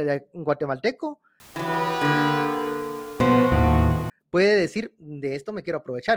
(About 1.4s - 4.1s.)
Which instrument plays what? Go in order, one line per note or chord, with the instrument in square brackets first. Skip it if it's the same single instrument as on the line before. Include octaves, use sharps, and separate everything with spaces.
[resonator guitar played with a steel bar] E3 F#3 [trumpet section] B3 G4 B4
[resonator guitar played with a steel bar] D3 A#3
[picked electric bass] B2 [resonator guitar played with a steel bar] F3 C5 [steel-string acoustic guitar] B3 [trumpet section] F#4
[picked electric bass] D#2 [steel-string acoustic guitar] A2